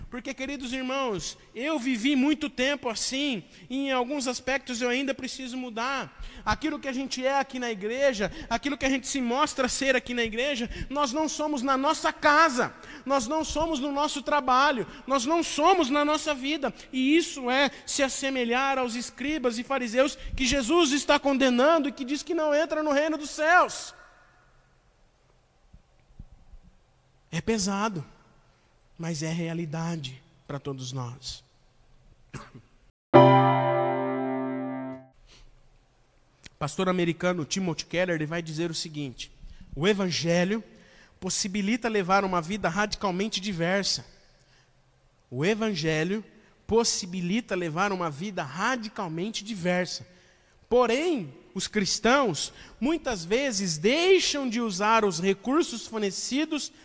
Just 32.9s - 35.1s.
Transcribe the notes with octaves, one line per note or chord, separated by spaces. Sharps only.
C3 F4 D5 G5 B5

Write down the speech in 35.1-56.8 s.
Pastor americano Timothy Keller ele vai dizer o seguinte: o evangelho possibilita levar uma vida radicalmente diversa. O evangelho possibilita levar uma vida radicalmente diversa. Porém, os cristãos muitas vezes deixam de usar os recursos fornecidos